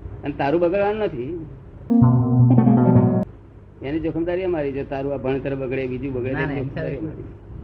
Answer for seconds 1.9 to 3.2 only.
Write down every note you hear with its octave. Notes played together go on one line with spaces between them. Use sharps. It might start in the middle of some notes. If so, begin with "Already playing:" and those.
Already playing: A#3 C4
B2
B2
B2
C4
B2 A3 B3
G#3 A#3
B2
F3 G3
A2 F#3 G#3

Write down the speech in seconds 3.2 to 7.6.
એની જોખમદારી અમારી છે. તારું આ ભણતર બગડે બીજું બગડે.